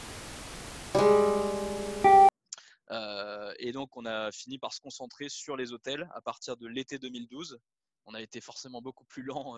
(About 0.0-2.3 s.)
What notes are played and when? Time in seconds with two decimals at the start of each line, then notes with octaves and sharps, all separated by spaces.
0.95 G3 G#3
2.04 G4